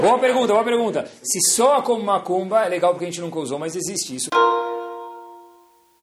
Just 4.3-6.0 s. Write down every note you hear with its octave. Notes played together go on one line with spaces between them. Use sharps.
F4 A#4